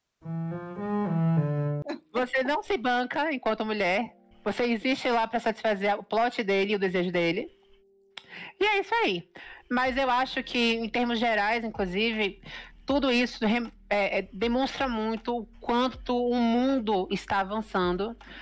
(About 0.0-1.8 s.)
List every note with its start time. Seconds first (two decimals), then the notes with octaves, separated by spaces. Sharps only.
0.23 E3
0.51 F3
0.80 G#3
1.08 E3
1.36 D3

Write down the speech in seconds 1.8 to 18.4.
você não se banca enquanto mulher. Você existe lá para satisfazer o plot dele e o desejo dele. E é isso aí. Mas eu acho que, em termos gerais, inclusive, tudo isso é, é, demonstra muito o quanto o mundo está avançando